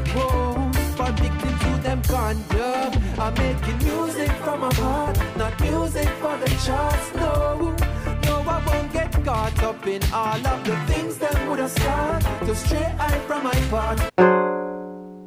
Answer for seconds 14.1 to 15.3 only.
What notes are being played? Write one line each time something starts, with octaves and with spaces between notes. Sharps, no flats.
F#3 D4 G#4 C5